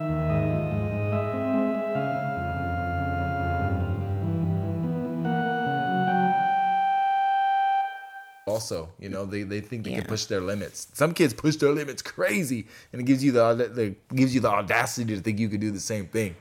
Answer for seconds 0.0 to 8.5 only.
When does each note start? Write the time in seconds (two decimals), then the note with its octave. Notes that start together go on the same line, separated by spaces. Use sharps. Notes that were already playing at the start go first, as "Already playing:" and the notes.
Already playing: D#3 E5
0.09 D#2
0.30 G#2 D#5
0.50 F3
0.71 G#2
0.91 G#2
1.12 G#3 E5
1.33 C4
1.54 G#3
1.75 G#3
1.95 C#3 F5
2.16 C#3
2.36 F2
2.57 F2
2.78 F2
2.98 C#3
3.19 C#3
3.39 F2
3.60 G2
3.81 G2
4.01 G2
4.22 E3
4.43 G2
4.63 E3
4.83 B3
5.05 E3
5.25 A#3 F#5
5.46 A#3
5.66 C#3
5.87 F#3
6.07 F#3 G5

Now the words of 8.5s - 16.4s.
Also, you know, they, they think they Yeah. can push their limits. Some kids push their limits crazy, and it gives you the, the gives you the audacity to think you could do the same thing.